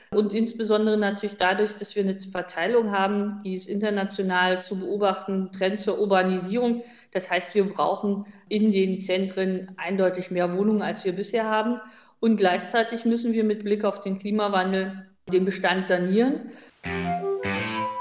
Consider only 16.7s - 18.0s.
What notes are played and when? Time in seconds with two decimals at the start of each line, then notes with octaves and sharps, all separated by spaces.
16.85 F2 G4
17.02 F5
17.20 G4
17.38 B4
17.45 G2
17.56 A2 C5
17.74 B5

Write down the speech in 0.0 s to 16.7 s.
Und insbesondere natürlich dadurch, dass wir eine Verteilung haben, die ist international zu beobachten, Trend zur Urbanisierung. Das heißt, wir brauchen in den Zentren eindeutig mehr Wohnungen, als wir bisher haben. Und gleichzeitig müssen wir mit Blick auf den Klimawandel den Bestand sanieren.